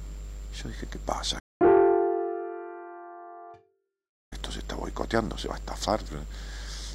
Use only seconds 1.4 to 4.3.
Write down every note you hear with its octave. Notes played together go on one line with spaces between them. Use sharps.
F4 G4 A4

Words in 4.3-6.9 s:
Esto se está boicoteando, se va a estafar.